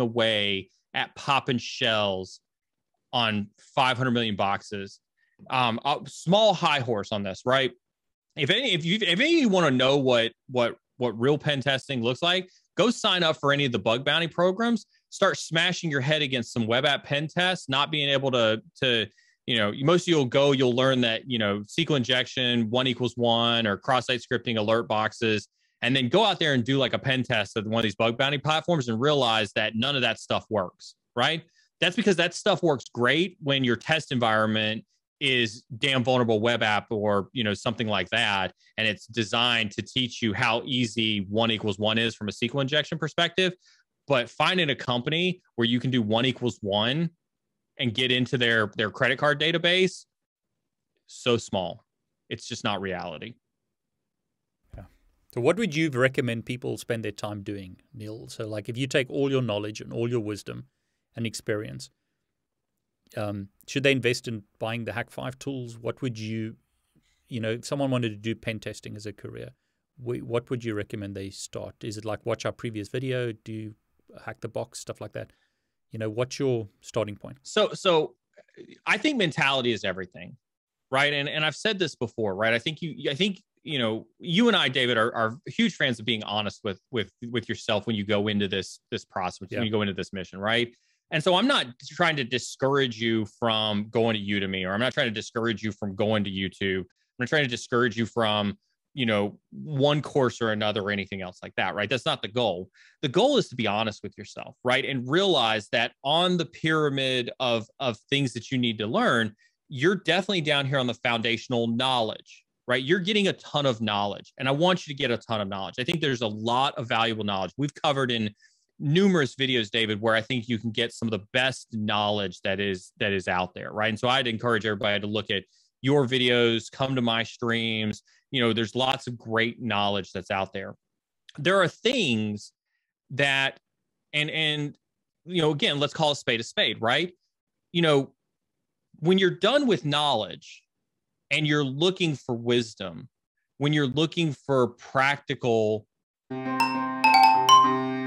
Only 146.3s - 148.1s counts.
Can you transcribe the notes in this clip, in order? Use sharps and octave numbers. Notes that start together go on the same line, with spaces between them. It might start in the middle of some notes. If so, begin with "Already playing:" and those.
Already playing: C3
C4
A#5
C4
C4 A5
G5
A5
C3
C6
C3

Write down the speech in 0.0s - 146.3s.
away at popping shells on 500 million boxes. Um, a small high horse on this, right? If any, if you, if any of you want to know what what what real pen testing looks like, go sign up for any of the bug bounty programs. Start smashing your head against some web app pen tests, not being able to to you know, most of you'll go, you'll learn that, you know, SQL injection, one equals one, or cross site scripting alert boxes, and then go out there and do like a pen test of one of these bug bounty platforms and realize that none of that stuff works, right? That's because that stuff works great when your test environment is damn vulnerable web app or you know something like that. And it's designed to teach you how easy one equals one is from a sql injection perspective. But finding a company where you can do one equals one and get into their their credit card database so small. It's just not reality. Yeah. So, what would you recommend people spend their time doing, Neal? So, like, if you take all your knowledge and all your wisdom and experience, um, should they invest in buying the Hak5 tools? What would you, you know, if someone wanted to do pen testing as a career, what would you recommend they start? Is it like watch our previous video, do hack the box, stuff like that? You know, what's your starting point? So, so I think mentality is everything, right? And and I've said this before, right? I think you, I think you know, you and I, David, are, are huge fans of being honest with with with yourself when you go into this this process, yeah. when you go into this mission, right? And so I'm not trying to discourage you from going to Udemy, or I'm not trying to discourage you from going to YouTube. I'm not trying to discourage you from you know one course or another or anything else like that right? That's not the goal. The goal is to be honest with yourself right? And realize that on the pyramid of of things that you need to learn you're definitely down here on the foundational knowledge right? You're getting a ton of knowledge and i want you to get a ton of knowledge. I think there's a lot of valuable knowledge. We've covered in numerous videos david where i think you can get some of the best knowledge that is that is out there right? And so i'd encourage everybody to look at your videos come to my streams. You know there's lots of great knowledge that's out there. There are things that and and you know again let's call a spade a spade right? You know when you're done with knowledge and you're looking for wisdom when you're looking for practical